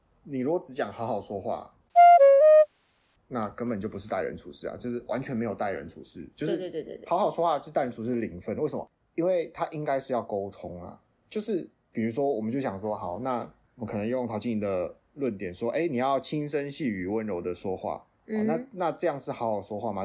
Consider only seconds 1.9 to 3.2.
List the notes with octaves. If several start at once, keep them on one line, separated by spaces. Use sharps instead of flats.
F5
C#5
D#5